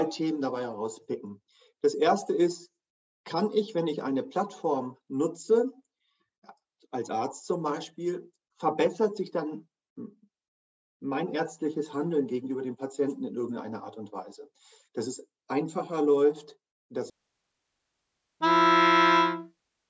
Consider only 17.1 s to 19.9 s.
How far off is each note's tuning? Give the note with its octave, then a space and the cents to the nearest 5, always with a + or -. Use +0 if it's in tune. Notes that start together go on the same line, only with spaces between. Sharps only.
F3 +0 E4 +0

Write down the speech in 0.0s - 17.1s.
Themen dabei herauspicken. Das erste ist, kann ich, wenn ich eine Plattform nutze, als Arzt zum Beispiel, verbessert sich dann mein ärztliches Handeln gegenüber dem Patienten in irgendeiner Art und Weise. Dass es einfacher läuft, dass